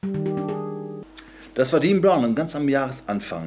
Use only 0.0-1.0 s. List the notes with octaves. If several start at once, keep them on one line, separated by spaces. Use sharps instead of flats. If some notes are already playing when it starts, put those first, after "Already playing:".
G3
D#3
G4
D4
G#4